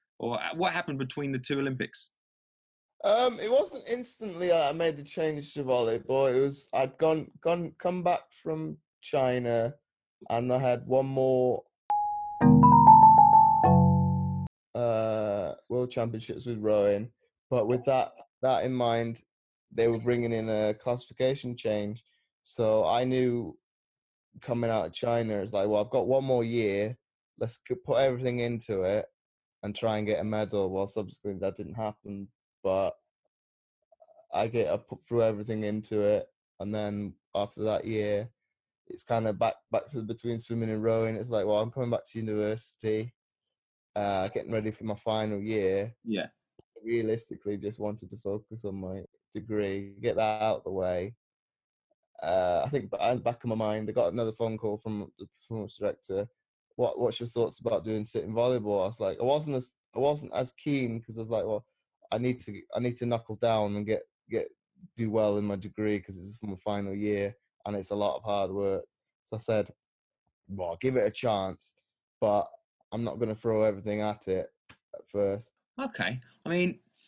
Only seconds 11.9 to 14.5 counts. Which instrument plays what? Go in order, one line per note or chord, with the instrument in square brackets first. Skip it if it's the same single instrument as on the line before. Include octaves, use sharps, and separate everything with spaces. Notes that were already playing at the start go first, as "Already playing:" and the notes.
Already playing: [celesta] G#5
[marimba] F2 C3 D#3 G#3 B3
[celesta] B5
A#5
A5
A5
G#5
A5
[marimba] F#2 C#3 F#3